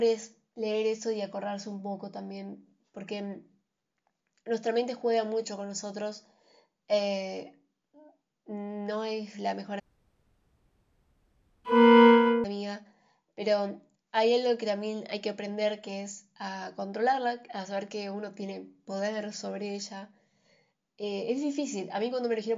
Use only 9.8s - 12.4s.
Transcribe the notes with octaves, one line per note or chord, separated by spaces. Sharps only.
A#3 B4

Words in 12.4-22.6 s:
amiga, pero hay algo que también hay que aprender que es a controlarla, a saber que uno tiene poder sobre ella. Eh, es difícil. A mí cuando me lo dijeron